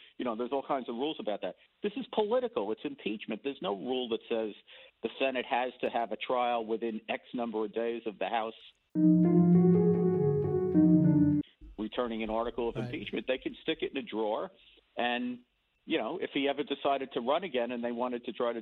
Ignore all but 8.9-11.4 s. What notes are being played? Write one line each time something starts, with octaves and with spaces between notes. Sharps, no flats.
F3 D#4
G#2
F4
F3
G#2 F#4
F3 G#4
G#2 F#4
D3 G#4
F#2
F#4
F#2
F3 D#4
D3
D4
F#2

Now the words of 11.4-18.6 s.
returning an article of Right. impeachment. They can stick it in a drawer, and you know, if he ever decided to run again and they wanted to try to